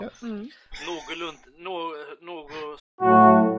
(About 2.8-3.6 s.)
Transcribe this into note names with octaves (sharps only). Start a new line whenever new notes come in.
A2 F#3 A3 F#4